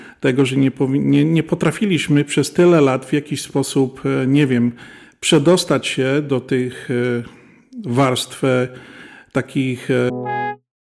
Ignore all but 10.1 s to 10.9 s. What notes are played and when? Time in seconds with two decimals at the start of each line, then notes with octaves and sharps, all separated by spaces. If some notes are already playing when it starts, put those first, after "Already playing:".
Already playing: B2 G#3 B3
10.25 G#4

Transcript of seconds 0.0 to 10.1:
tego, że nie, nie, nie potrafiliśmy przez tyle lat w jakiś sposób, nie wiem, przedostać się do tych warstw takich,